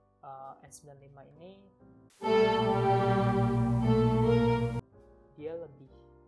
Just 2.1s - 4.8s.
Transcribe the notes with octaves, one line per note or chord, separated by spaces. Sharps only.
B1 A#2 G3 A3 A4
G3 G4
A3 A4
A#3 A#4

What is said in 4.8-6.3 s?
dia lebih